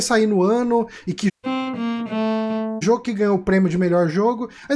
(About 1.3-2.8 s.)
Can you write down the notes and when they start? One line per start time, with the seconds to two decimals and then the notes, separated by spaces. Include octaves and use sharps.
1.45 C4
1.77 A#3
2.09 A3